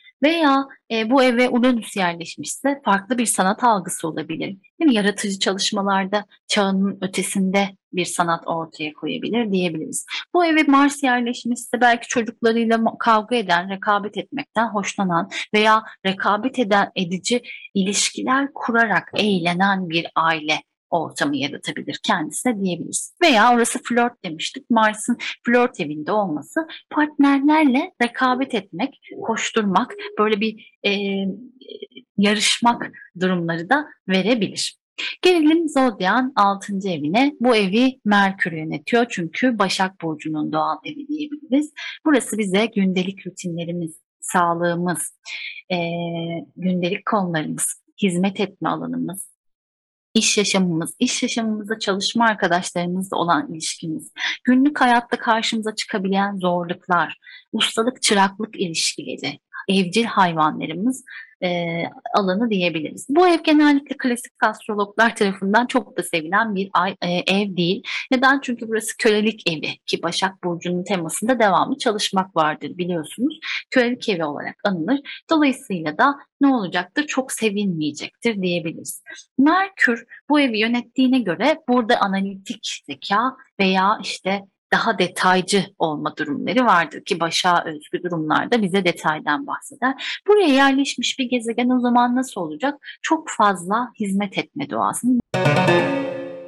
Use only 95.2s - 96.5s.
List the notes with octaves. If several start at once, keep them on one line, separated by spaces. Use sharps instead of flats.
F#3
D3
F#3
F3
C#4